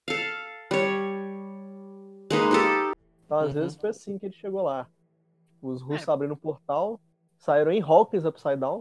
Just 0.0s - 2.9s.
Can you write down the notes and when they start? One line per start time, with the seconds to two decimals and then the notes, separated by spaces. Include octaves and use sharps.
0.08 A4 F5
0.71 G3 C#5
2.30 G#3 A#3 D#4 B4
2.51 D#4 G4 A4